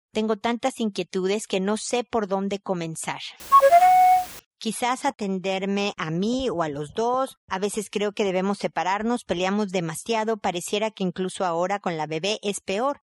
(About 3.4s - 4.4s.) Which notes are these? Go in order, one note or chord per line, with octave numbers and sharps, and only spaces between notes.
C#6
C#5
F5
F#5